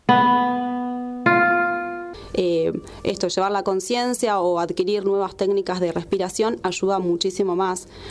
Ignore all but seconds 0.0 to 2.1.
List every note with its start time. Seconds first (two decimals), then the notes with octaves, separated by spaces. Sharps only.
0.09 B3
1.26 F4